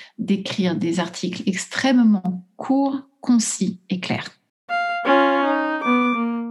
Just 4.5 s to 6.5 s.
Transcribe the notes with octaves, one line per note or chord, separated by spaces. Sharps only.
F5
C#4 F4
D#4
B3 D6
A#3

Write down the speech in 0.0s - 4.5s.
d'écrire des articles extrêmement courts, concis et clairs.